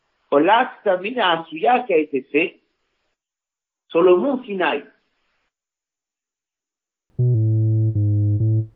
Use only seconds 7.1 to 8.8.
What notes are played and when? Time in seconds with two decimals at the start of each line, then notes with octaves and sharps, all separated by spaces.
7.19 B2
7.34 A2
7.95 G#2
8.40 A2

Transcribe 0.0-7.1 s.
Olat Tamid Asuya qui a été fait sur le mont Sinai.